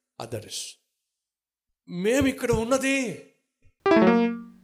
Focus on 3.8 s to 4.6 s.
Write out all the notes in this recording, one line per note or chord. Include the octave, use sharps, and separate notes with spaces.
G4
E4
A3
F#3
A#3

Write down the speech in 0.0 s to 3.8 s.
అదర్స్ మేము ఇక్కడ ఉన్నది